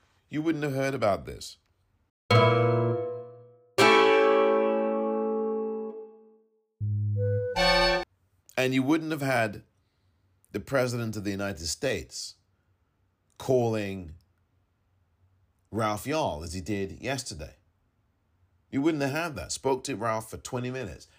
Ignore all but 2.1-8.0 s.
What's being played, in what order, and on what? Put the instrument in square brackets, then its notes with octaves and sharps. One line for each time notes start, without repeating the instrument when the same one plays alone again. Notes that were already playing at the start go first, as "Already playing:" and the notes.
[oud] A#2 E4 [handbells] B4
[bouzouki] A3 C#4 E4 G4
[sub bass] G#2
[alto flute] B4
[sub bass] D#1 [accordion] F3 G5 A5 [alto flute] C#5 [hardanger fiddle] F#5 C#6